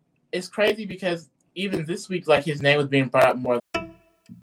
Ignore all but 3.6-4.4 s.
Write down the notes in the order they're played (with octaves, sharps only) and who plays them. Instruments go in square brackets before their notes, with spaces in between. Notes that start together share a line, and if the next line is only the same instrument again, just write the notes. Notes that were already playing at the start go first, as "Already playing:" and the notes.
[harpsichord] E4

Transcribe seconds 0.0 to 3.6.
it's crazy because even this week, like his name was being brought up more of